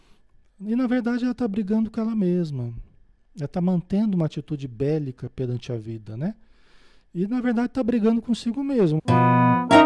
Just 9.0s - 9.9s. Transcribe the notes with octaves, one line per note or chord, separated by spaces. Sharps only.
B2 F3 B3
C#4 D#4 A#4 E5 F5 A#5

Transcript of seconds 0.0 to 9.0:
E na verdade ela está brigando com ela mesma. Ela está mantendo uma atitude bélica perante a vida, né? E na verdade está brigando consigo mesmo.